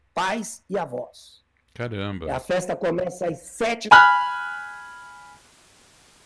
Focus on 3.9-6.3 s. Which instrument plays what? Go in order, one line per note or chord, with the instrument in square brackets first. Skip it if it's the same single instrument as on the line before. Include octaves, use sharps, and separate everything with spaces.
[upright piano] G#5 B5 F6 F#6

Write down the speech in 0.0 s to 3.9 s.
pais e avós. Caramba. A festa começa às sete